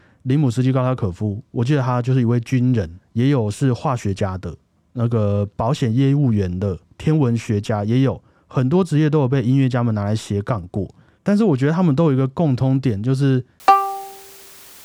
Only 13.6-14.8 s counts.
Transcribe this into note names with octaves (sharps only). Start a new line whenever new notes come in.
G4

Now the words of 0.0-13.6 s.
林姆斯基·高拉可夫，我记得他就是一位军人，也有是化学家的，那个保险业务员的，天文学家也有很多职业都有被音乐家们拿来斜杠过。但是我觉得他们都有一个共通点，就是。